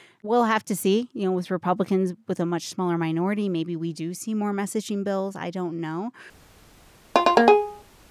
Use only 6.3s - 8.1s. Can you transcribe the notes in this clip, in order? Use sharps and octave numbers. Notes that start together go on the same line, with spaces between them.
F4
F4
A#3
G#4